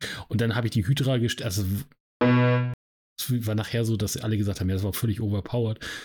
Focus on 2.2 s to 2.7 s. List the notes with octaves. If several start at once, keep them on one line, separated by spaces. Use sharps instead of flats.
B2